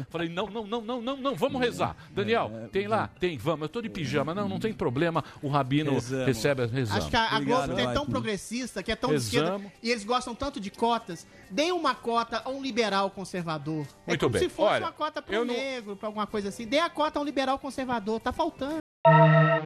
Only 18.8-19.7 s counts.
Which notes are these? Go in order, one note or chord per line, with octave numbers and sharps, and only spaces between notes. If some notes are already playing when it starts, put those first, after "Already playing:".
D#3 E5 A#5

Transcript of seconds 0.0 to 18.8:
Falei, não, não, não, não, não, não, vamos rezar. Daniel, tem lá? Tem, vamos. Eu tô de pijama. Não, não tem problema. O rabino recebe, rezamos. Acho que a, Globo é tão progressista, que é tão de esquerda, e eles gostam tanto de cotas. Deem uma cota a um liberal conservador. é Muito como bem. se fosse Olha, uma cota para um não- negro, para alguma coisa assim. Dê a cota a um liberal conservador. Tá faltando.